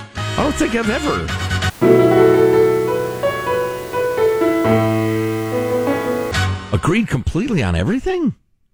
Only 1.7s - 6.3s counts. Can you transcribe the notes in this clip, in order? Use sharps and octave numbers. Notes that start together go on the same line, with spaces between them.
B2 F#3 A3 E4
E4
F#4
A4
A4
A4
B4
C#5
B4
B4
A4
E4
A2 A3
B3
B3
C#4
B3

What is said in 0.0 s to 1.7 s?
I don't think I've ever